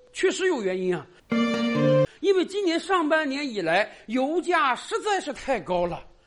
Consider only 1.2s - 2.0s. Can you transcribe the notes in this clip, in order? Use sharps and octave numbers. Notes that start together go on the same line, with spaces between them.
A#3 D5
A#3
D3 C5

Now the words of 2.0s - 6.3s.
因为今年上半年以来，油价实在是太高了。